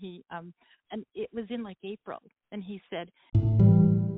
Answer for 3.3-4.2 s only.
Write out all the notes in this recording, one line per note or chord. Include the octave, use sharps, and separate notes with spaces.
A2
E3 G3